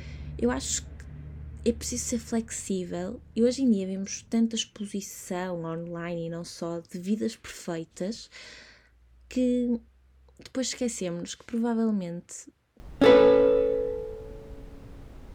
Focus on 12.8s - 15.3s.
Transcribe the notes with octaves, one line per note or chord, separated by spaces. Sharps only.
C#4 A4 B4